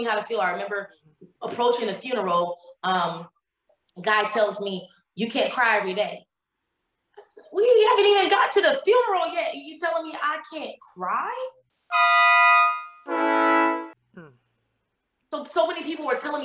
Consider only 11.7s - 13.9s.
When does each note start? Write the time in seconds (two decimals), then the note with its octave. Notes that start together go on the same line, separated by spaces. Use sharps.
11.92 F5 B5 D#6
13.08 C#4 E4 A4 B4